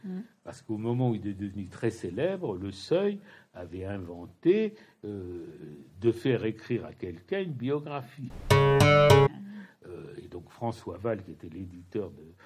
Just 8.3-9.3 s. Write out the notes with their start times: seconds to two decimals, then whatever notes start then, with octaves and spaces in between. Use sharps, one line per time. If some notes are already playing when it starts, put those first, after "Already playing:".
8.50 C#3
8.80 D3
9.10 C#3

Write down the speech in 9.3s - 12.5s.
Ah. Euh, et donc François Val, qui était l'éditeur de